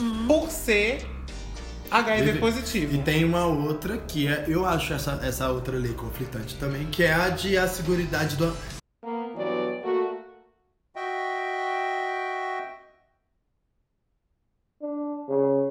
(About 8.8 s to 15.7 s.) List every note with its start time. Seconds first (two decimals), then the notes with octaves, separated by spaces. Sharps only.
9.03 A#3 B3
9.35 G2 E3 F#3 B3 D5
9.82 A3 A#3 F#4
10.96 F#4 D#5 E5 G5
14.82 D4
15.28 C#3